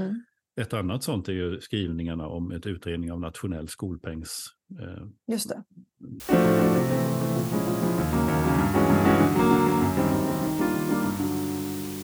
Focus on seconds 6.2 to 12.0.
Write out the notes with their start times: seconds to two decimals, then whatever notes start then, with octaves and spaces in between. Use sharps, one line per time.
6.29 F3 A3 D4 F#4
6.44 A2
6.59 F3 A3 D4 F#4
6.75 C3
6.90 E3 A3 C4
7.05 C3
7.20 E3 A3 C4
7.36 A#2
7.51 F3 G#3 C#4 E4
7.67 A#2
7.82 F3 G#3 C#4 E4
7.98 D#2
8.13 C#3 F#3 A#3
8.28 D#2
8.43 C#3 F#3 A#3
8.58 G2
8.74 E3 G#3 C#4 F#4
8.90 G2
9.05 E3 G#3 C#4 F#4
9.20 D3
9.35 F#3 A#3
9.51 D3
9.66 F#3 A#3
9.81 F#2
9.97 D#3 G3 C4
10.12 F#2
10.27 D#3 G3 C4
10.43 D#3
10.59 G3 A#3 D4 F4
10.74 D#3
10.89 G3 A#3 D4 F4
11.04 G2
11.20 D3 F#3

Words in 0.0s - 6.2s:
mm. Ett annat sånt är ju skrivningarna om ett utredning av nationell skolpengsnorm. Eh, Just.